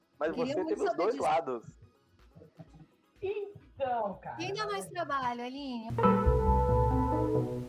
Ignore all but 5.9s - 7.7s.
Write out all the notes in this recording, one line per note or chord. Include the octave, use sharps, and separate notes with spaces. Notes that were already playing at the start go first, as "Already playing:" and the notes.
Already playing: A#2
A#4
G3 A4 B4
C2
C2
A#2
C4
D#4
B2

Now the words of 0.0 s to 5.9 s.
Mas você teve os dois disso. lados. Então, cara. Quem dá mais trabalho, Aline?